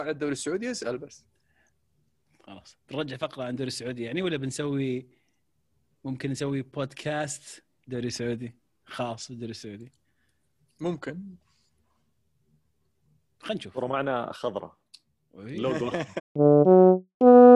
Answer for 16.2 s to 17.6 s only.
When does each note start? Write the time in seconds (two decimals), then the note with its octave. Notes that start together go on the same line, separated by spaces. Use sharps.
16.38 D3
16.66 F#3
17.22 B3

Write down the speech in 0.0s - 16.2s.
عن الدوري السعودي اسأل بس. خلاص. بنرجع فقرة عن الدوري السعودي يعني ولا بنسوي ممكن نسوي بودكاست دوري سعودي خاص بالدوري السعودي؟ ممكن. خلينا نشوف. صورة معنا خضراء. لوجو